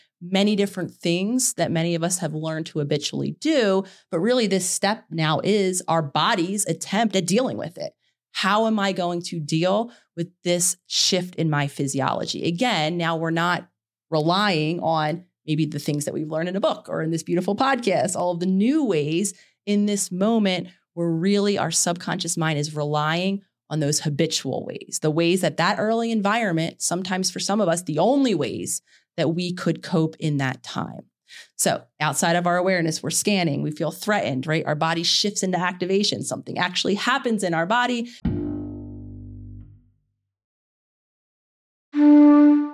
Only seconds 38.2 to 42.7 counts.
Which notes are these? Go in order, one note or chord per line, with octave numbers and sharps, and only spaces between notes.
G1 F4
D4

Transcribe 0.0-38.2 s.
many different things that many of us have learned to habitually do. But really, this step now is our body's attempt at dealing with it. How am I going to deal with this shift in my physiology? Again, now we're not relying on maybe the things that we've learned in a book or in this beautiful podcast, all of the new ways in this moment where really our subconscious mind is relying on those habitual ways, the ways that that early environment, sometimes for some of us, the only ways that we could cope in that time. So, outside of our awareness, we're scanning, we feel threatened, right? Our body shifts into activation. Something actually happens in our body.